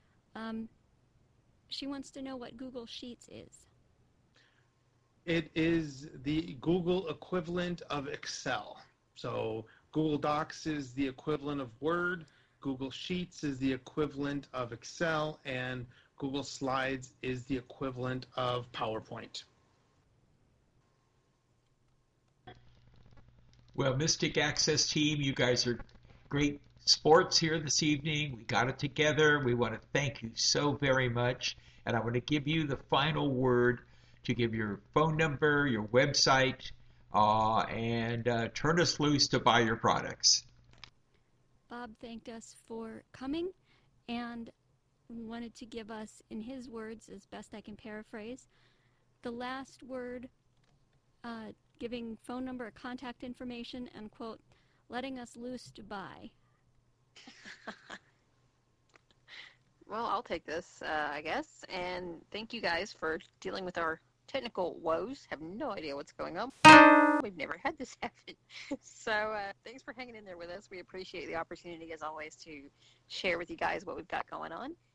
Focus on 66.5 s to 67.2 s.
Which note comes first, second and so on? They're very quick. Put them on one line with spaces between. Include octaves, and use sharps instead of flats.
D#4 C5 D4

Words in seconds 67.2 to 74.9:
We've never had this happen. so uh, thanks for hanging in there with us. We appreciate the opportunity, as always, to share with you guys what we've got going on.